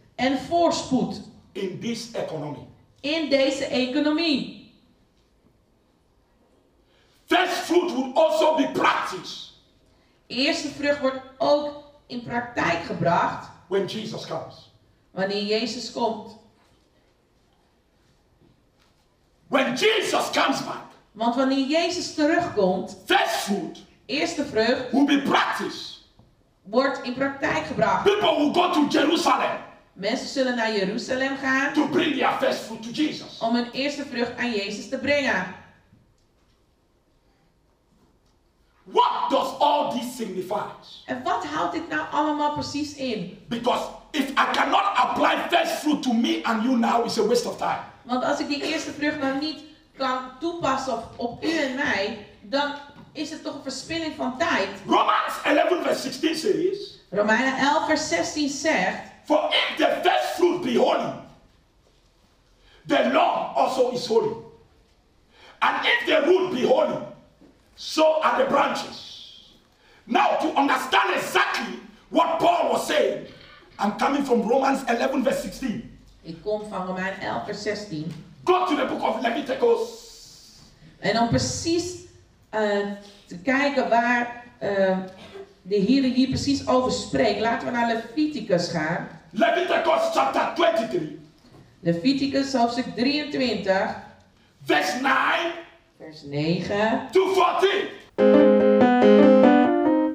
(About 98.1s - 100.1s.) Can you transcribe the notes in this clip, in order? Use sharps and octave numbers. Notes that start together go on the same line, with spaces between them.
G#3 C4
D4
G#3 C4
G#3 C4
B3
G#3 C4
D4
G#3 C4
B3 D4
D4 F4
C4 D#4